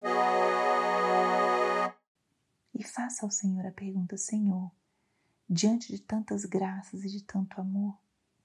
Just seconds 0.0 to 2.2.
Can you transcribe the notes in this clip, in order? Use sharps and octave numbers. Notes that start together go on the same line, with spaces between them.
F#3 B3 G#4 D#5